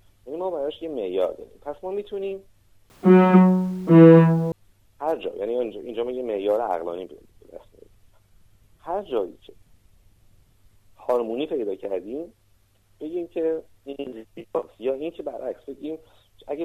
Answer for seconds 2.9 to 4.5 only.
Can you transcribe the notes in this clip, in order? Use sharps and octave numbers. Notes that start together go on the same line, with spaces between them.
F#3
E3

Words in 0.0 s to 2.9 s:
یعنی ما براش یه معیار داریم. پس ما می‌تونیم